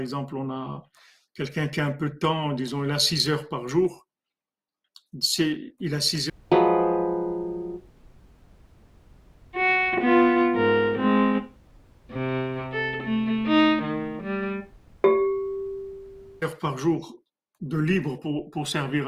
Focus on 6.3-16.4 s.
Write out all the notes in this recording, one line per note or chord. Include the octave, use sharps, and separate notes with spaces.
F3 F#3 G#3 B4
F#4
B3 F4
G#2 A#4
G#3 C4
C3
A4
A3
D#4
D#3
G3
G4